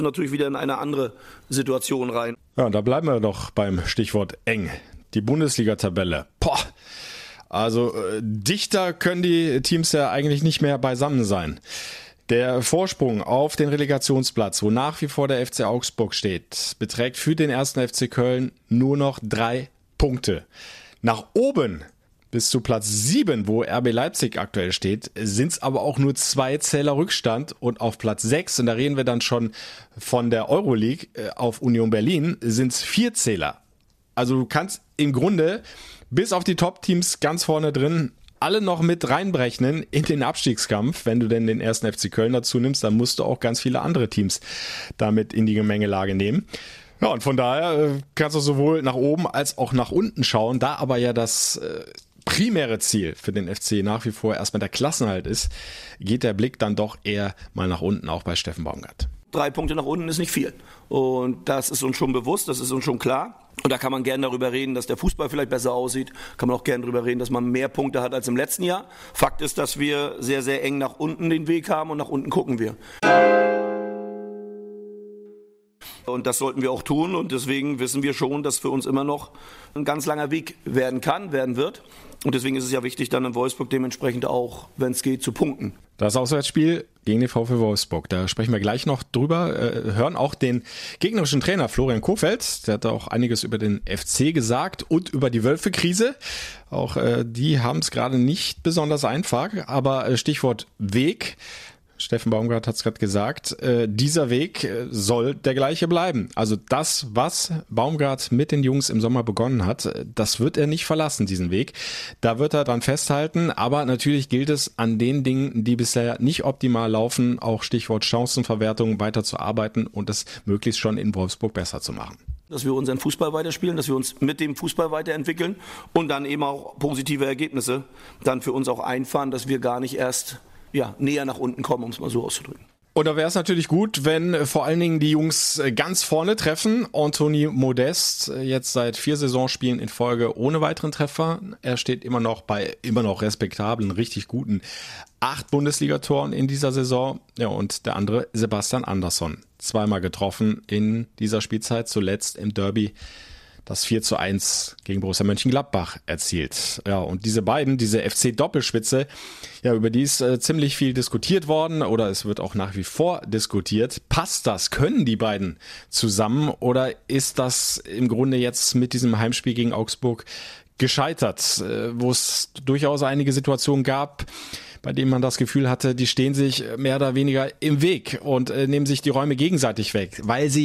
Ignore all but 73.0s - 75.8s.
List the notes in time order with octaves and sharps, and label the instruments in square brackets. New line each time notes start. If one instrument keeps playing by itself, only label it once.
[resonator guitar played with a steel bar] G#3 E4 G4 C5 F5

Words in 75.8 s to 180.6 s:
Und das sollten wir auch tun. Und deswegen wissen wir schon, dass für uns immer noch ein ganz langer Weg werden kann, werden wird. Und deswegen ist es ja wichtig, dann in Wolfsburg dementsprechend auch, wenn es geht, zu punkten. Das Auswärtsspiel gegen den VfL Wolfsburg. Da sprechen wir gleich noch drüber. Äh, hören auch den gegnerischen Trainer Florian Kofeld. Der hat auch einiges über den FC gesagt und über die Wölfe-Krise. Auch äh, die haben es gerade nicht besonders einfach. Aber äh, Stichwort Weg. Steffen Baumgart hat es gerade gesagt, äh, dieser Weg äh, soll der gleiche bleiben. Also das, was Baumgart mit den Jungs im Sommer begonnen hat, äh, das wird er nicht verlassen, diesen Weg. Da wird er dran festhalten, aber natürlich gilt es an den Dingen, die bisher nicht optimal laufen, auch Stichwort Chancenverwertung, weiter zu arbeiten und es möglichst schon in Wolfsburg besser zu machen dass wir unseren Fußball weiterspielen, dass wir uns mit dem Fußball weiterentwickeln und dann eben auch positive Ergebnisse dann für uns auch einfahren, dass wir gar nicht erst ja, näher nach unten kommen, um es mal so auszudrücken. Und da wäre es natürlich gut, wenn vor allen Dingen die Jungs ganz vorne treffen. Anthony Modest jetzt seit vier Saisonspielen in Folge ohne weiteren Treffer. Er steht immer noch bei immer noch respektablen, richtig guten acht Bundesligatoren in dieser Saison. Ja, und der andere Sebastian Andersson. Zweimal getroffen in dieser Spielzeit, zuletzt im Derby das 4 zu 1 gegen Borussia Mönchengladbach erzielt. Ja, und diese beiden, diese FC-Doppelspitze, ja, über die ist äh, ziemlich viel diskutiert worden oder es wird auch nach wie vor diskutiert. Passt das? Können die beiden zusammen oder ist das im Grunde jetzt mit diesem Heimspiel gegen Augsburg gescheitert, äh, wo es durchaus einige Situationen gab, bei denen man das Gefühl hatte, die stehen sich mehr oder weniger im Weg und äh, nehmen sich die Räume gegenseitig weg, weil sie